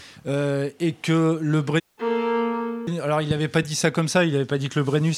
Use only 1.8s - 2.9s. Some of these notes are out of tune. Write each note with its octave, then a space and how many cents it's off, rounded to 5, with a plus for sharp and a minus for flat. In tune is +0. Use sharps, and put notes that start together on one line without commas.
A#3 +0 A4 +0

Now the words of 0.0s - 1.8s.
euh, et que le